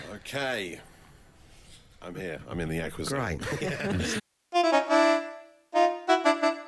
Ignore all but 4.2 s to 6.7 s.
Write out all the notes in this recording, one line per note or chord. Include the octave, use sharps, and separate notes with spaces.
F4
E4
C#4 D#4
D4 E4
D#4 F4
E4 F#4
D4 E4
D4 E4